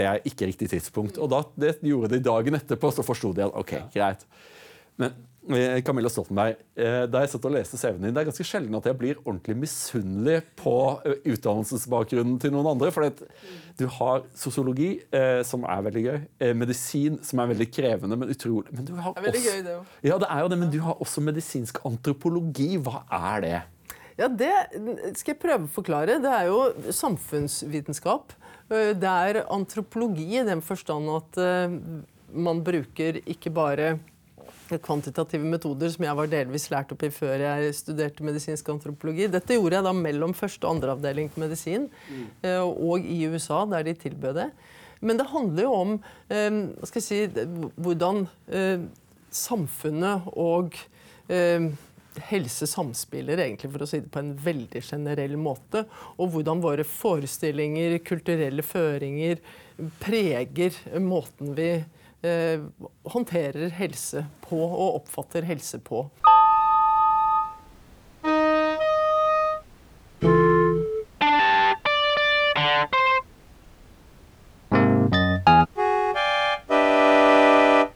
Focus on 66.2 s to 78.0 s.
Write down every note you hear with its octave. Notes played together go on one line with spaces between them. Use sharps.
A5 D#6
D#4
D#5
C#2 E3 F4 A4
D4
G4 A5
D5
D5
D3
C5
G#2 C3 A#3
F#2 D#5 A6
E2 G#5 D#6 F6
F#4 G#4
D5 F5 G5 G#5
D4 G4 B4 D#5 E5